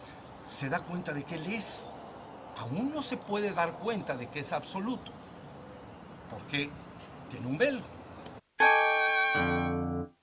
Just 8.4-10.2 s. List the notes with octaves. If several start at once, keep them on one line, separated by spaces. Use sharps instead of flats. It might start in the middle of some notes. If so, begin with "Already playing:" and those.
A4 D#5 G5 G#5 C#6 D6
F2 G#2 D3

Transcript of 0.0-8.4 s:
se da cuenta de que él es. Aún no se puede dar cuenta de que es absoluto, porque tiene un velo.